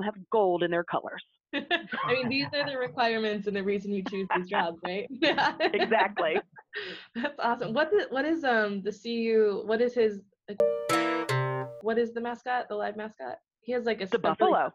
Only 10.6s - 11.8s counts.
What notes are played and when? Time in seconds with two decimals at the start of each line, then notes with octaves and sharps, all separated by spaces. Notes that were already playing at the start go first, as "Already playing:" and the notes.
Already playing: A#4 D5
10.89 E3 A#3
11.29 C3